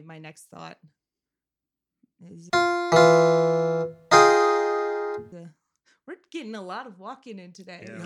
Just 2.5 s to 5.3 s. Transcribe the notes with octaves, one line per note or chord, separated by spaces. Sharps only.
F4
E3 F4
D#4 F4 G#4 G5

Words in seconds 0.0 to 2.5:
my next thought. Is